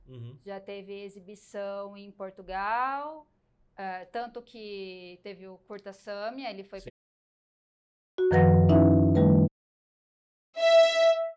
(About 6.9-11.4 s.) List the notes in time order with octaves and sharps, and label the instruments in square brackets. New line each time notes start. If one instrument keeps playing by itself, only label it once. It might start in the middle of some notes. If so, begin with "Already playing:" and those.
[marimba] F#4
F#2 D#3 F3 B4 F#5 A#6
C#4 D#4 E4 B4 E5
D#3 G3 A3 B4
[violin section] E5